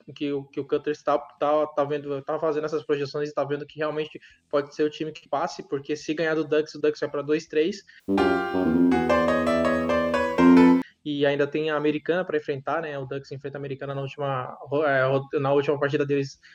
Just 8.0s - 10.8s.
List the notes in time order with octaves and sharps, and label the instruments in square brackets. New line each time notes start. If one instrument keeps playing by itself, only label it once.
[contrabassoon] G2
[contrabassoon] F#2 [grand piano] F4 G4
[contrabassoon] F#2
E2
F2
[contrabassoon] E2 [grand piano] F#4 G#4
[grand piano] C5 D5
C#5 D#5
D5 E5
C#5 D#5
C5 D5
B4 C#5
[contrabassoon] F2 [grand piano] A#4 C5
[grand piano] A4 B4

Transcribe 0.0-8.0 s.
que, o, que o Cutter está tá, tá vendo, tá fazendo essas projeções e está vendo que realmente pode ser o time que passe, porque se ganhar do Ducks, o Ducks vai para 2-3